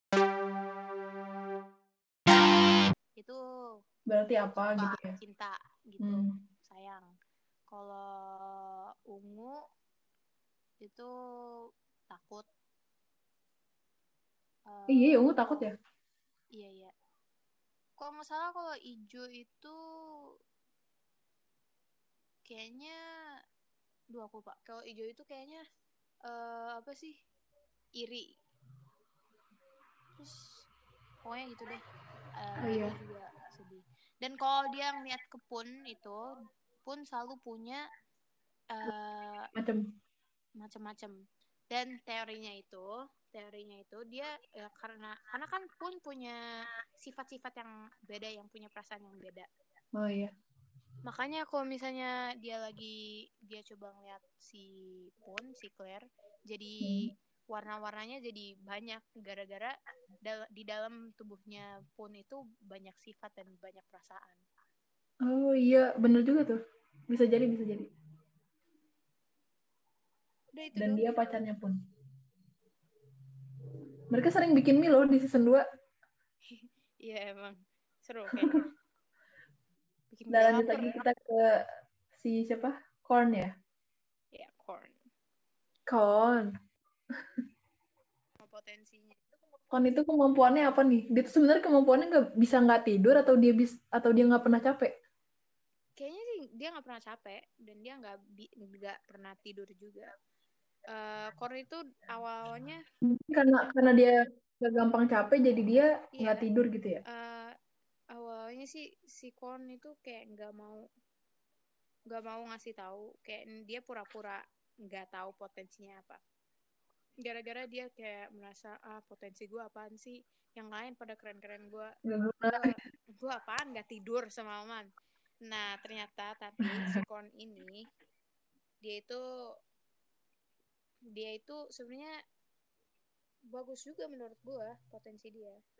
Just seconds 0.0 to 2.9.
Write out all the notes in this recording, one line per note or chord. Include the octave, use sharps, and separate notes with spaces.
G3 G4
G2 F4 F5 G5 A#5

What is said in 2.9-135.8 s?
itu Berarti apa suka, gitu ya? cinta gitu, Hmm. sayang. Kalau ungu itu takut. Uh, Eh, iya, ungu takut ya? Iya iya. Kalau nggak salah kalau hijau itu kayaknya dua aku pak. Kalau hijau itu kayaknya eh apa sih iri. Terus pokoknya gitu deh. Eh, Oh, iya. dia juga sedih. Dan kalau dia ngeliat ke pun itu pun selalu punya eh Macam macam-macam. Dan teorinya itu, teorinya itu dia ya, karena karena kan pun punya sifat-sifat yang beda, yang punya perasaan yang beda. oh iya. Makanya kalau misalnya dia lagi dia coba ngeliat si pun, si Claire, jadi warna-warnanya jadi banyak gara-gara dal- di dalam tubuhnya pun itu banyak sifat dan banyak perasaan. Oh iya, bener juga tuh. Bisa jadi, bisa jadi. Udah itu Dan doang. dia pacarnya pun. Mereka sering bikin mie loh di season 2. Iya emang seru kayaknya. Bikin Dan lanjut lagi kita ke si siapa? Korn ya? Ya, corn. Korn. Sama potensinya. Korn itu kemampuannya apa nih? Dia tuh sebenarnya kemampuannya nggak bisa nggak tidur atau dia bis atau dia nggak pernah capek? kayaknya sih dia nggak pernah capek dan dia nggak nggak pernah tidur juga. Eh Korn itu awalnya Karena karena dia nggak gampang capek, jadi dia Iya. nggak tidur gitu ya? eh awalnya sih si Korn itu kayak nggak mau nggak mau ngasih tahu. Kayak dia pura-pura nggak tahu potensinya apa. Gara-gara dia kayak merasa ah potensi gue apaan sih? Yang lain pada keren-keren gue gue apaan? Nggak tidur sama Aman. Nah ternyata tapi si Korn ini dia itu dia itu sebenarnya bagus juga menurut gue potensi dia.